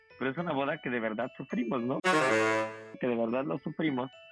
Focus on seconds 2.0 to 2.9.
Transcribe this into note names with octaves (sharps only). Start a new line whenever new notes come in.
F#3
D#3
C3
A2